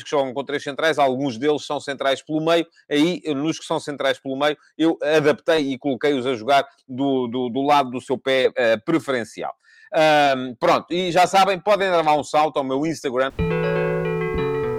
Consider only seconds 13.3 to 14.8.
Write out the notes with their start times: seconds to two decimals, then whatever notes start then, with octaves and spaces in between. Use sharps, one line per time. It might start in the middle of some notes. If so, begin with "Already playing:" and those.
13.39 E3 A4
13.50 F#4 B4
13.63 A4 C#5
13.76 F#4 B4
13.88 F#4
14.05 A4
14.21 F#4
14.34 E3
14.38 C#3 A4
14.55 A4
14.63 B2